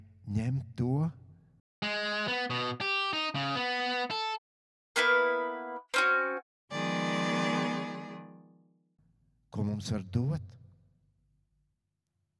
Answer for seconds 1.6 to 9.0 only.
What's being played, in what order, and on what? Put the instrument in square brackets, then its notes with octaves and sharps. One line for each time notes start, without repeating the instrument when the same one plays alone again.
[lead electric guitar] G#3
B3
B2
G4
D#4
C#3
B3
A4
[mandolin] A#3 B3 E4 B4
C4 C#4 F#4
[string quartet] D#3 F3 G#3 B3 G#4 D5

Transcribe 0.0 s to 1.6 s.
ņemt to,